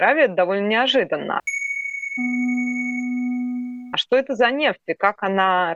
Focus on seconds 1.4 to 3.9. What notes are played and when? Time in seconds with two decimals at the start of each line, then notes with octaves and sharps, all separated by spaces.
1.47 C#7
2.17 B3